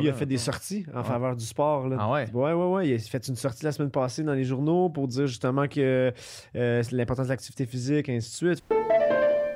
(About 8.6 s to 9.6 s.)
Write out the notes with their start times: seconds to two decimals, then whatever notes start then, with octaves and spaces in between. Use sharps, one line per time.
8.71 A4
8.90 E5
9.00 D5
9.10 C5
9.22 D5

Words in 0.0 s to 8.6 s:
lui, il a fait des sorties en faveur du sport. Là. Ah ouais? Ouais, ouais, ouais. Il a fait une sortie la semaine passée dans les journaux pour dire justement que euh, c'est l'importance de l'activité physique, ainsi de suite.